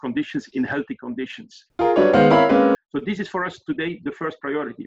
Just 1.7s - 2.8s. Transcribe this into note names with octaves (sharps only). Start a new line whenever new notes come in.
F4 G#4 A#4
F#3 G3 D4 B4 C#5
D#3 G#3 B3 C5 F5
C4 E4 A#4 C#5 F5 B5
G#3 A#3 C4 C#4 B4